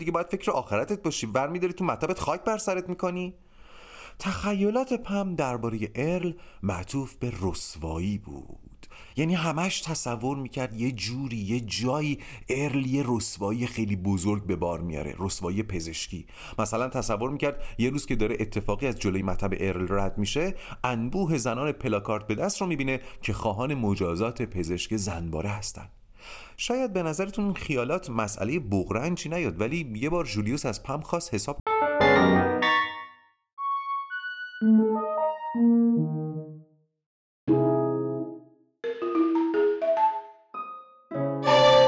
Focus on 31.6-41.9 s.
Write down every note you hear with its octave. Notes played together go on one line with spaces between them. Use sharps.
A4
D4
G1 G#3 B3 C#4 A6 C7
F#2 B2 G4 A#4 A#6
B3 D#4
A#5 C#6 A6 B6
C#6
F#6
A3
A4
D#5
A#5
A#3
D#3
C3 D#4 E4 G#4
A#4
F4
E4
A#5
G#4
E5
A5
D#6
C#3 E4
C3 D5 A5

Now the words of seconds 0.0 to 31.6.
دیگه باید فکر آخرتت باشی. ور میداری تو مطبت خاک بر سرت می‌کنی. تخیلات پم درباره ارل معطوف به رسوایی بود. یعنی همش تصور می‌کرد یه جوری یه جایی ارل یه رسوایی خیلی بزرگ به بار میاره رسوایی پزشکی. مثلا تصور می‌کرد یه روز که داره اتفاقی از جلوی مطب ارل رد میشه انبوه زنان پلاکارت به دست رو می‌بینه که خواهان مجازات پزشک زنباره هستن. شاید به نظرتون خیالات مسئله بغرنجی نیاد ولی یه بار جولیوس از پم خواست حساب